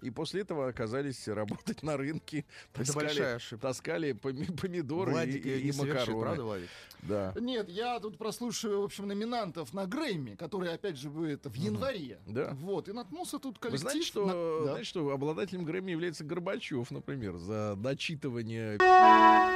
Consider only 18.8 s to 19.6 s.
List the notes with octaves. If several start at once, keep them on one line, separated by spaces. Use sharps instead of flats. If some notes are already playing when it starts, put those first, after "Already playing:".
Already playing: F#4
A3 E4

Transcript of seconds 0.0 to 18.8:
И после этого оказались работать на рынке. Это большая ошибка. таскали поми- помидоры Владик и, и совершит, макароны. правда, Владик? Да. Нет, я тут прослушиваю, в общем, номинантов на Грэмми, который, опять же, будет в январе. Да. Вот, и наткнулся тут Вы коллектив... знаете, что, на- да. знаете, что обладателем Грэмми является Горбачев, например, за дочитывание